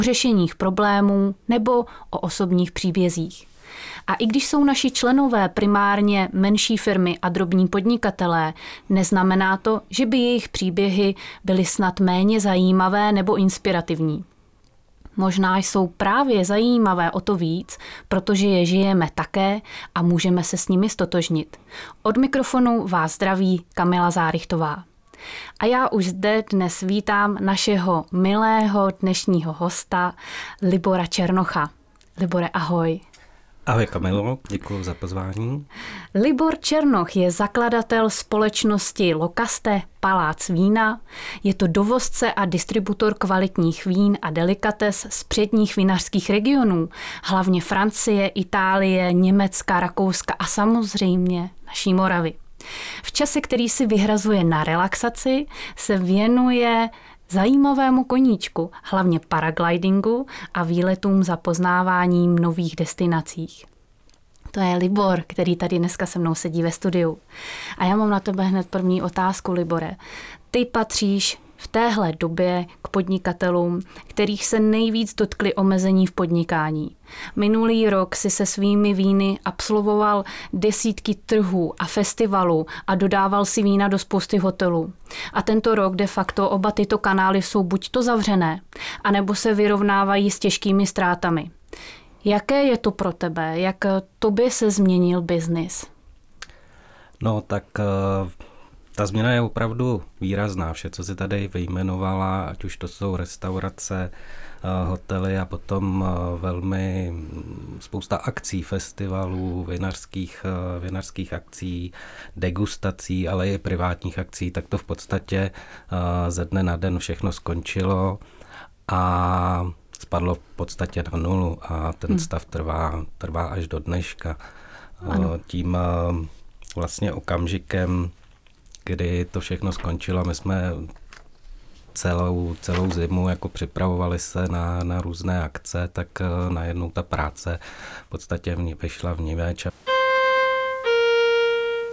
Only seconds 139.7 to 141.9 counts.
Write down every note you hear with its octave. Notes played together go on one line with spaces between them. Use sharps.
C5
A#4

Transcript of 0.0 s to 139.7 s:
řešeních problémů nebo o osobních příbězích. A i když jsou naši členové primárně menší firmy a drobní podnikatelé, neznamená to, že by jejich příběhy byly snad méně zajímavé nebo inspirativní. Možná jsou právě zajímavé o to víc, protože je žijeme také a můžeme se s nimi stotožnit. Od mikrofonu vás zdraví Kamila Zárychtová. A já už zde dnes vítám našeho milého dnešního hosta Libora Černocha. Libore, ahoj. Ahoj Kamilo, děkuji za pozvání. Libor Černoch je zakladatel společnosti Lokaste Palác vína. Je to dovozce a distributor kvalitních vín a delikates z předních vinařských regionů, hlavně Francie, Itálie, Německa, Rakouska a samozřejmě naší Moravy. V čase, který si vyhrazuje na relaxaci, se věnuje zajímavému koníčku, hlavně paraglidingu a výletům za poznáváním nových destinacích. To je Libor, který tady dneska se mnou sedí ve studiu. A já mám na tebe hned první otázku, Libore. Ty patříš v téhle době k podnikatelům, kterých se nejvíc dotkly omezení v podnikání. Minulý rok si se svými víny absolvoval desítky trhů a festivalů a dodával si vína do spousty hotelů. A tento rok de facto oba tyto kanály jsou buď to zavřené, anebo se vyrovnávají s těžkými ztrátami. Jaké je to pro tebe? Jak tobě se změnil biznis? No tak uh ta změna je opravdu výrazná. Vše, co si tady vyjmenovala, ať už to jsou restaurace, eh, hotely a potom eh, velmi mm, spousta akcí, festivalů, vinařských, eh, vinařských akcí, degustací, ale i privátních akcí, tak to v podstatě ze dne na den všechno skončilo a spadlo v podstatě na nulu a ten hmm. stav trvá, trvá až do dneška. Ano. Tím vlastně okamžikem kdy to všechno skončilo. My jsme celou, celou zimu jako připravovali se na, na různé akce, tak eh, najednou ta práce v podstatě v ní vyšla v ní a